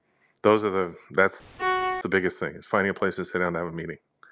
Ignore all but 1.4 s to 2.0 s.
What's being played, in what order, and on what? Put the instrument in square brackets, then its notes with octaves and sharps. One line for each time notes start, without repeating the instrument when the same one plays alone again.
[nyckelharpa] F#4